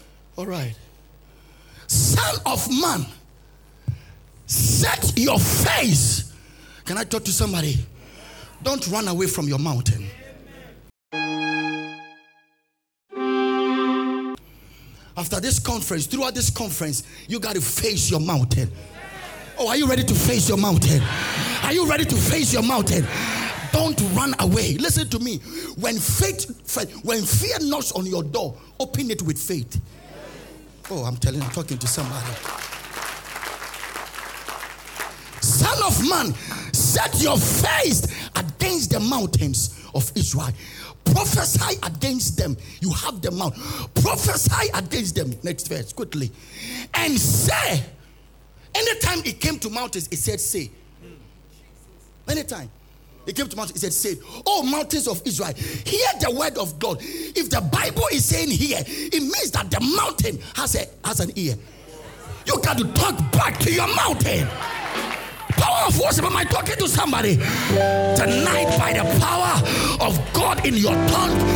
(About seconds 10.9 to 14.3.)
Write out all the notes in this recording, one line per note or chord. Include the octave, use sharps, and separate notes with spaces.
D#3 G#5
C4 G4